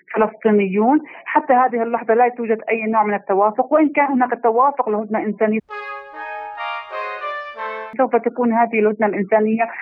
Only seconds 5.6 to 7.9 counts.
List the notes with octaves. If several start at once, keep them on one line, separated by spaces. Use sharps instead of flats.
G#4 C#5
D#4 A4 G#5
D#5 F5 G#5 A#5 C#6 D6
F#4 G#4 C5 C#5 D#5
D5
A3 A4 C5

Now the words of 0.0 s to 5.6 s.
فلسطينيون. حتى هذه اللحظة لا توجد أي نوع من التوافق وإن كان هناك توافق لهدنه انسانيه